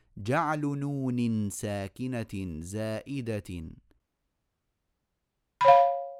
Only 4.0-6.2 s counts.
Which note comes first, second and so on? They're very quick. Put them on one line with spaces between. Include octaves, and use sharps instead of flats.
B5 C#5 F5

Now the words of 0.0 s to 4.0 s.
جعل نون ساكنة زائدة